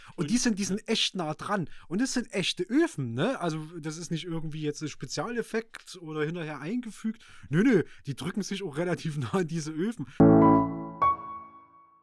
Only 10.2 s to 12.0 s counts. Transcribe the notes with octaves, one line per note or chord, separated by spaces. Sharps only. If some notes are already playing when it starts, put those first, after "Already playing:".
Already playing: A1 A2 E3 A3 C#4
B5
C#6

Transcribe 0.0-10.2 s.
Und, Und- die sind, die sind echt nah dran. Und das sind echte Öfen, ne? Also, das ist nicht irgendwie jetzt ein Spezialeffekt oder hinterher eingefügt. Nö, nö, die drücken sich auch relativ nah an diese Öfen.